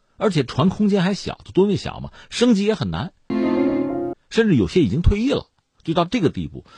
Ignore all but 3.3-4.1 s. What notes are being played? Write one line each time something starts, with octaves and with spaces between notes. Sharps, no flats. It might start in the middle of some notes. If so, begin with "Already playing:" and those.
Already playing: A2 A3 C4 F4
D#4
C#4
D#4
F4